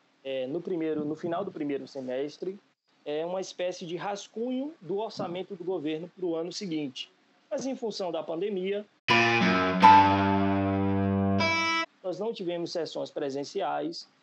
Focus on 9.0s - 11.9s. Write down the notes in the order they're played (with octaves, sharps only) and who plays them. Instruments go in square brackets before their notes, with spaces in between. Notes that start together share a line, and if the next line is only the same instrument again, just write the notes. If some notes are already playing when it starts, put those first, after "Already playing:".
[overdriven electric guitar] A#2 [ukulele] D5 B5
[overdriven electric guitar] F#2
[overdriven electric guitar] G2 [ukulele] F5 A5 B5
[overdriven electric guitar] E4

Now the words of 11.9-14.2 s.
nós não tivemos sessões presenciais